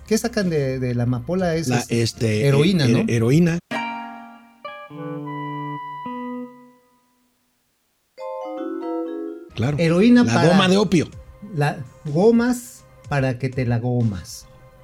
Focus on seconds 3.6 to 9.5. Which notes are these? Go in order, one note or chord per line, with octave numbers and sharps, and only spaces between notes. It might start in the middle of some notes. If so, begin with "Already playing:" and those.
A#3 C#4 D#5 E5 G5 A#5
D5 G#5
D3 E3
B5
B3
C5 D#5 A5 C6
D#4 C5 F#5
C#4 E4 F#4
E4 B4 F5 A#5
C#4 E4 G#4
F4